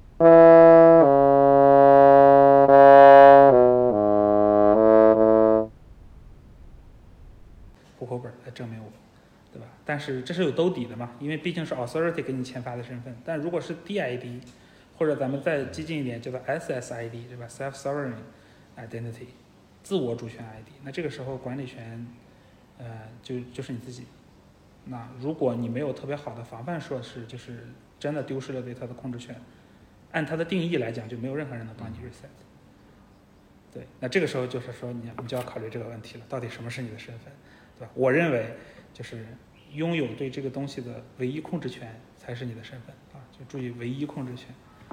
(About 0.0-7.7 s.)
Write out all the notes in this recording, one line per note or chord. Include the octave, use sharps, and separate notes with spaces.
E3
C#3
C#3
B2
G#2
A2
A2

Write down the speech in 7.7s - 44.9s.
户口本来证明我，对吧？但是这是有兜底的嘛，因为毕竟是 authority 给你签发的身份。但如果是 DID，或者咱们再激进一点，叫做 SSID，对吧？Self Sovereign Identity，自我主权 ID。那这个时候管理权，呃，就就是你自己。那如果你没有特别好的防范措施，就是真的丢失了对它的控制权，按它的定义来讲，就没有任何人能帮你 reset。对，那这个时候就是说你你就要考虑这个问题了，到底什么是你的身份，对吧？我认为就是拥有对这个东西的唯一控制权才是你的身份啊，就注意唯一控制权。